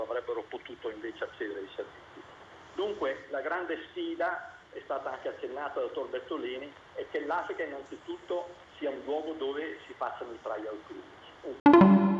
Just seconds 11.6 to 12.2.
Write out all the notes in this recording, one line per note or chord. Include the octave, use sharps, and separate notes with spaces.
D4
F4
G3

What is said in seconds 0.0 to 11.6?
avrebbero potuto invece accedere ai servizi. Dunque la grande sfida è stata anche accennata dal dottor Bertolini, è che l'Africa innanzitutto sia un luogo dove si facciano i trial clinici. Un